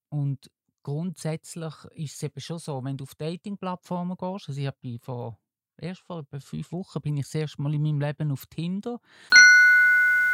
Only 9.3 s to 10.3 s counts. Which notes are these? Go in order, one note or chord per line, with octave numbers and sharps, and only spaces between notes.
F#6 C7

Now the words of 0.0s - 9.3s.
Und grundsätzlich ist es eben schon so, wenn du auf Dating-Plattformen gehst, also ich habe vor erst vor etwa fünf Wochen bin ich das erste Mal in meinem Leben auf Tinder